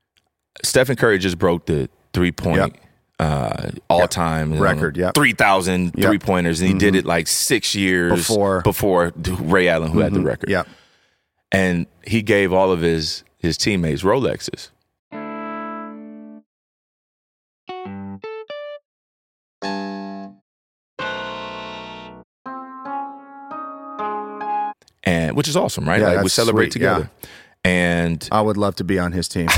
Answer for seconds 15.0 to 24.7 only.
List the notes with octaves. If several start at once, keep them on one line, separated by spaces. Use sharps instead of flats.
A3 D4 E4
F#4
G2
A4
D5
G2 G#5 A5
B1 A3 A#4 C5 C#6 F#6
C4
C#4
D#4
G#3
G#5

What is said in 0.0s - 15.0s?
Stephen Curry just broke the three point Yep. uh, all time Record, Yeah, 3,000 Yep. Mm-hmm. three pointers, and he did it like six years Before. Mm-hmm. before Ray Allen, who had the record. Yeah. and he gave all of his his teammates Rolexes,